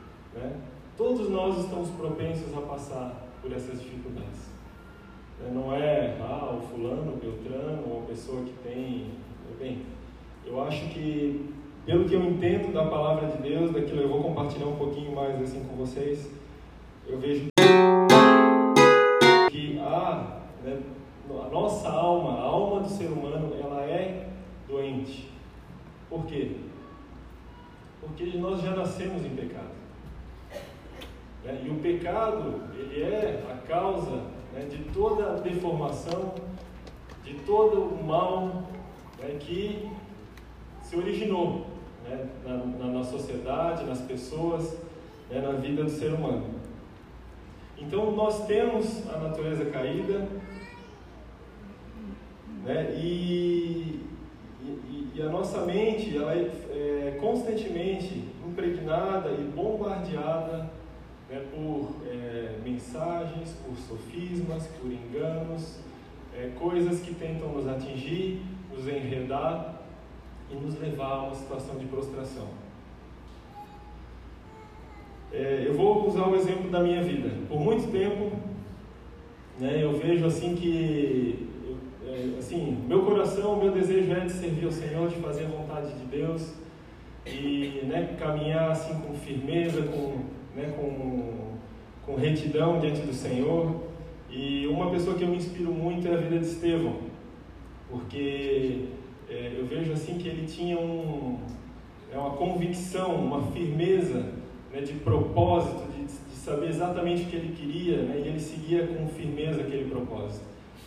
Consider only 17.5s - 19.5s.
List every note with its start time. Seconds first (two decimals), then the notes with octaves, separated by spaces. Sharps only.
17.58 F#3 G4
18.10 A3 C4 G4 G#4
18.76 G#4 B4
19.21 F#4 A#4 F5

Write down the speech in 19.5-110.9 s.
que a, né, a nossa alma, a alma do ser humano, ela é doente. Por quê? Porque nós já nascemos em pecado. Né? E o pecado, ele é a causa né, de toda a deformação, de todo o mal né, que se originou né, na, na, na, sociedade, nas pessoas, né, na vida do ser humano. Então nós temos a natureza caída Né? E, e, e, a nossa mente ela é, é constantemente impregnada e bombardeada né, por é, mensagens, por sofismas, por enganos, é, coisas que tentam nos atingir, nos enredar e nos levar a uma situação de prostração. É, eu vou usar o exemplo da minha vida. Por muito tempo, né, eu vejo assim que, é, assim, meu coração, meu desejo é de servir ao Senhor, de fazer a vontade de Deus e né, caminhar assim com firmeza, com, né, com, com retidão diante do Senhor. E uma pessoa que eu me inspiro muito é a vida de Estevão, porque é, eu vejo assim que ele tinha um, é uma convicção, uma firmeza né, de propósito, de, de, saber exatamente o que ele queria, né, e ele seguia com firmeza aquele propósito.